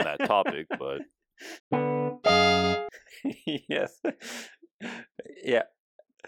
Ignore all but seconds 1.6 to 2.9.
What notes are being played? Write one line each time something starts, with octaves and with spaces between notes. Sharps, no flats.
D3 B3
F#2 G#4 D#5 F5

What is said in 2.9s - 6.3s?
yes. Yeah.